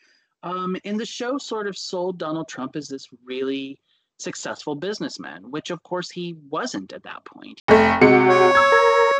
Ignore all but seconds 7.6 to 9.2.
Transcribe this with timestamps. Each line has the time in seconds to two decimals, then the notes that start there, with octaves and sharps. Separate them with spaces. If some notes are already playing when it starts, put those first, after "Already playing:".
7.68 F1 A3
8.01 C3 G#3 F#4 C#7
8.29 C#5
8.55 E6 G#6
8.72 A#4